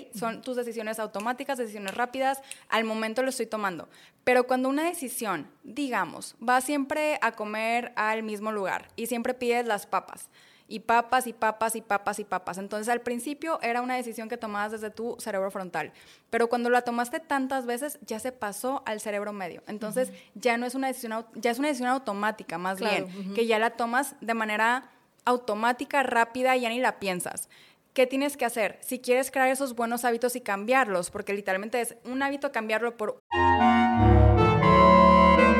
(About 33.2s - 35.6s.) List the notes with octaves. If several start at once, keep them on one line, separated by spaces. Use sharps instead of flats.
F2 F4 G#5 A#5
A#3 F4 F#5
C#2 G#2
A#2 D#3 E3 A4
D2 F#3 E4 C#5 B5 C6
G3 A3 A#3 E4 B4 C5